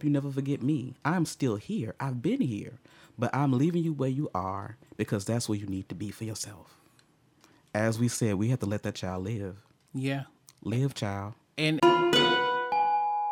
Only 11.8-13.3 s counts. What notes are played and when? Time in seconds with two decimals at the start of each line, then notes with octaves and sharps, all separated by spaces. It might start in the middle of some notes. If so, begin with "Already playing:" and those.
11.83 F4 B5
12.13 B4 F#5
12.72 G#5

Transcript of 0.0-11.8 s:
you never forget me. I'm still here. I've been here, but I'm leaving you where you are because that's where you need to be for yourself. As we said, we have to let that child live. Yeah. Live, child. And,